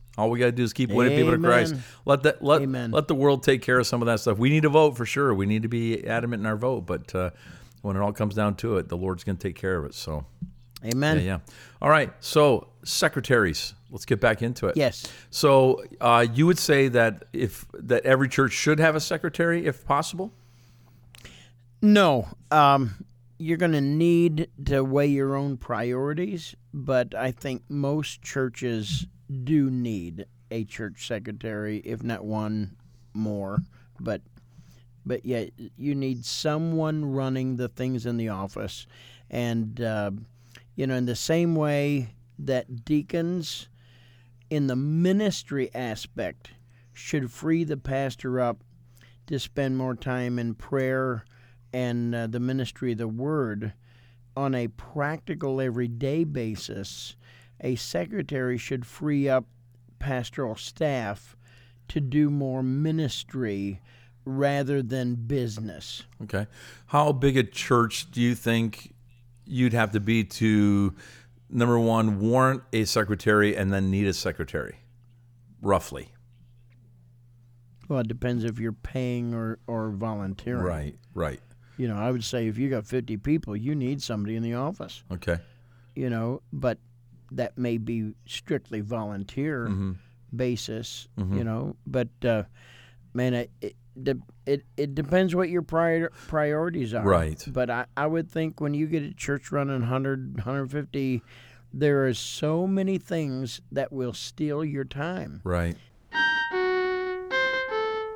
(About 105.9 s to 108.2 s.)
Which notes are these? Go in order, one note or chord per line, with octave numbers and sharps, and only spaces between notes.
A#5 G6
F#4
C5
A4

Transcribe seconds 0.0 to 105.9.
All we got to do is keep winning people to Christ. Let that let Amen. let the world take care of some of that stuff. We need to vote for sure. We need to be adamant in our vote, but uh, When it all comes down to it, the Lord's going to take care of it. So, Amen. yeah, yeah. All right. So, secretaries. Let's get back into it. Yes. So, uh, you would say that if that every church should have a secretary, if possible. No, um, you're going to need to weigh your own priorities, but I think most churches do need a church secretary, if not one more. But but yet you need someone running the things in the office, and uh, you know, in the same way that deacons, in the ministry aspect, should free the pastor up to spend more time in prayer and uh, the ministry of the word on a practical everyday basis a secretary should free up pastoral staff to do more ministry rather than business Okay. How big a church do you think you'd have to be to number one warrant a secretary and then need a secretary, roughly? well it depends if you're paying or, or volunteering Right. Right. you know i would say if you got 50 people you need somebody in the office Okay. you know, but that may be strictly volunteer Mm-hmm. basis, you know. But uh, man, it it, it it depends what your prior, priorities are. Right. But I, I would think when you get a church running 100, 150, there are so many things that will steal your time Right.